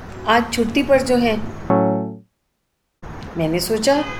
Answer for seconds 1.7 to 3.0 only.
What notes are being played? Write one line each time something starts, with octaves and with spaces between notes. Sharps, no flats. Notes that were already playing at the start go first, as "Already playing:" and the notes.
Already playing: A2 F#3 A3 C#4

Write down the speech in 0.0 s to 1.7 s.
आज छुट्टी पर जो है।